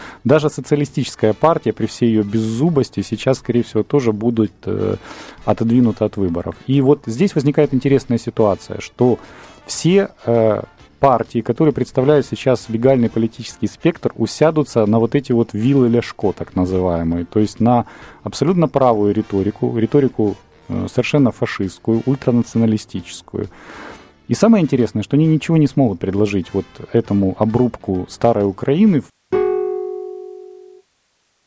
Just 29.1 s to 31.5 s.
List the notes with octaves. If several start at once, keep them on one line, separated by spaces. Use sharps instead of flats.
F#4 G#4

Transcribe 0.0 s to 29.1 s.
Даже социалистическая партия при всей ее беззубости сейчас, скорее всего, тоже будет э, отодвинута от выборов. И вот здесь возникает интересная ситуация, что все партии, которые представляют сейчас легальный политический спектр, усядутся на вот эти вот виллы Ляшко, так называемые, то есть на абсолютно правую риторику, риторику Э, совершенно фашистскую, ультранационалистическую. И самое интересное, что они ничего не смогут предложить вот этому обрубку старой Украины в